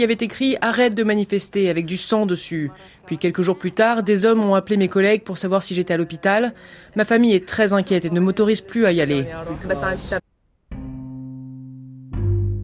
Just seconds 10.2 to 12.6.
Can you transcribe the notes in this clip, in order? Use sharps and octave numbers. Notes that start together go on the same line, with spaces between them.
C3
G1 F4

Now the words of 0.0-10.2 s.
y avait écrit Arrête de manifester avec du sang dessus. Puis quelques jours plus tard, des hommes ont appelé mes collègues pour savoir si j'étais à l'hôpital. Ma famille est très inquiète et ne m'autorise plus à y aller.